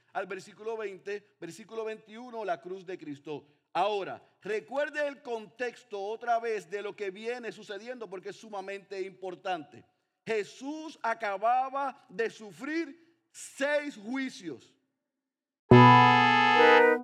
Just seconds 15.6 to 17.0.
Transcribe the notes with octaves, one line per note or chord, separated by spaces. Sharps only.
B2 B3 G#4 A4
D#4 A#4 B4